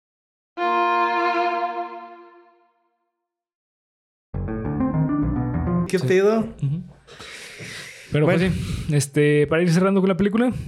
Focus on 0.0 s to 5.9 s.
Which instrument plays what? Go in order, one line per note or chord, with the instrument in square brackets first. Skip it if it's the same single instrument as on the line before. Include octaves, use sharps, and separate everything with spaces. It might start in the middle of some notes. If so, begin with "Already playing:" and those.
[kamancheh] A#3 F4
[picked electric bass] F#1
A2
D2
C4
D#3
D4
B1
B2
E2
F3